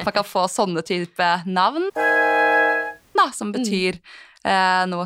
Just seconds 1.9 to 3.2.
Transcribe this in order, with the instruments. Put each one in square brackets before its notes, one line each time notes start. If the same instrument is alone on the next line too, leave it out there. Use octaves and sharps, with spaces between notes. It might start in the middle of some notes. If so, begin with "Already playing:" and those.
[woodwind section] D#3 C5 E5 G#5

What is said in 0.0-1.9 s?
man kan få sånne type navn,